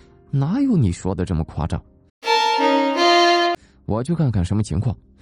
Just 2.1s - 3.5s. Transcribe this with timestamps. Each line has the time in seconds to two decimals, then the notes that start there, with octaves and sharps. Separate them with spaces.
2.23 A#4 A5
2.58 C#4 D#4
2.96 F4 D#5